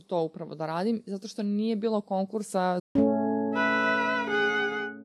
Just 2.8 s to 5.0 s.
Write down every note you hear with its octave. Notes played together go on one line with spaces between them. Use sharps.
A3 C#4
B4 E5
G#4 F#5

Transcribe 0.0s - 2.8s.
to upravo da radim, zato što nije bilo konkursa